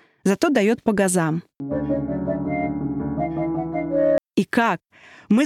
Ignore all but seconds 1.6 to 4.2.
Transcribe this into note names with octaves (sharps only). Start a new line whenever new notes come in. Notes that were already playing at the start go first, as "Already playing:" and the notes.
Already playing: C#3
D2 C5 D5
C#3 C#5 D#5
F#3 D5 E5
D2 D5 E5
D2 D#5 F5
D2
C#3
D2
E3 D#5 F5
E3 D#5 F5
E3 E5 F#5
D4 D#5 F5
D4 C#5 D#5